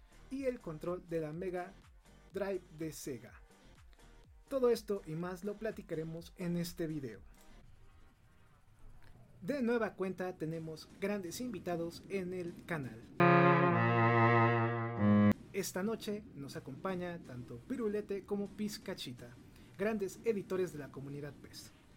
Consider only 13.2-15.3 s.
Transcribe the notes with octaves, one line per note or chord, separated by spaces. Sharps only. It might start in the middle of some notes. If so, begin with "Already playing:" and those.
Already playing: C#3 F3
A#2
G#2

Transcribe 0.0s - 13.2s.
y el control de la Mega Drive de Sega. Todo esto y más lo platicaremos en este video. De nueva cuenta tenemos grandes invitados en el canal.